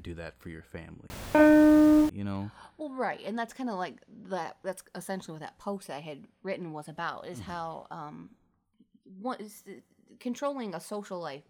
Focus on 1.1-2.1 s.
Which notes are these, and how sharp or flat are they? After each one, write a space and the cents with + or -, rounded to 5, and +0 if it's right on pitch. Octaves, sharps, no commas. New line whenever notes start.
D#4 -40